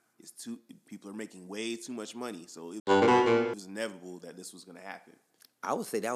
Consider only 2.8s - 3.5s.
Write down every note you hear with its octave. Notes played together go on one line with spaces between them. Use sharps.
G2
A#2
B2
A#2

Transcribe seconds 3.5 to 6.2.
was inevitable that this was gonna happen. I would say that